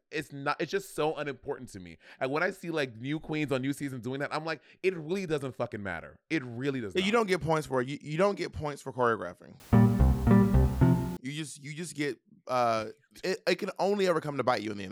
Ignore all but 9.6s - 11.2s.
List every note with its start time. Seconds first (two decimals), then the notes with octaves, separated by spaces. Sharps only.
9.73 A#2 G3
10.00 C2
10.27 A#2 G3
10.54 C2
10.81 C3 F3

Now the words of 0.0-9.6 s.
it's not it's just so unimportant to me. And when I see like new queens on new seasons doing that, I'm like, it really doesn't fucking matter. It really doesn't. you don't get points for it. You, you don't get points for choreographing.